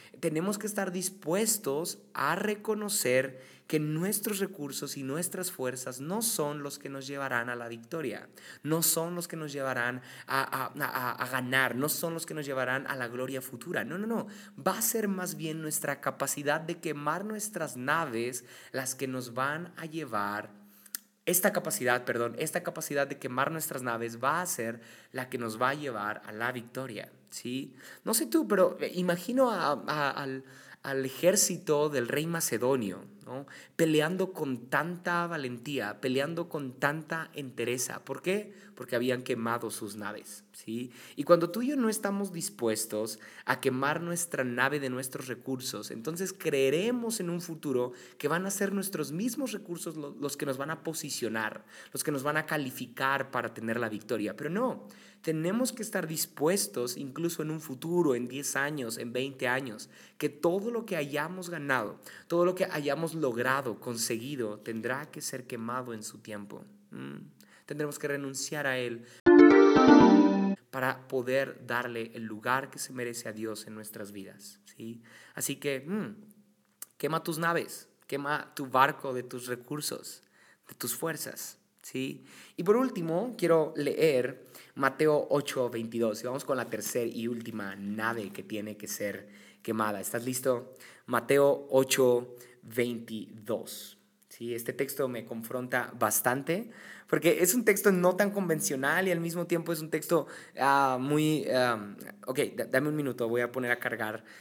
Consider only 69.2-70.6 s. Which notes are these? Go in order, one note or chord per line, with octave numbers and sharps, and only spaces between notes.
D4 F4
F4 A4
G4 A#4
C4 D#4
A#3 D4
G3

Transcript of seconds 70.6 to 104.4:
para poder darle el lugar que se merece a Dios en nuestras vidas. ¿sí? Así que mm, quema tus naves, quema tu barco de tus recursos, de tus fuerzas. ¿Sí? Y por último, quiero leer Mateo 8, 22. Y vamos con la tercera y última nave que tiene que ser quemada. ¿Estás listo? Mateo 8, 22. ¿sí? Este texto me confronta bastante porque es un texto no tan convencional y al mismo tiempo es un texto uh, muy... Um, ok, dame un minuto, voy a poner a cargar